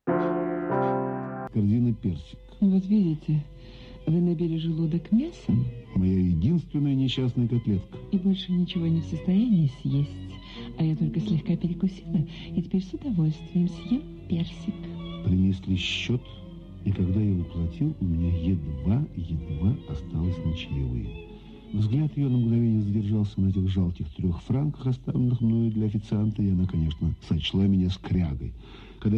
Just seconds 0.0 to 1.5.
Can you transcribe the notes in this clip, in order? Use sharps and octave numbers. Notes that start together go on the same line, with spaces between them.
D2 D3 F3
C3 G3 C4 F4